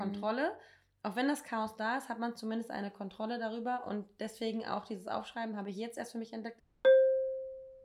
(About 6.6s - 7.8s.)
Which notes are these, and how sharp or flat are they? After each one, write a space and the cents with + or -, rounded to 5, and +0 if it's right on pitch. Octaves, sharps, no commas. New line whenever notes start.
C5 +15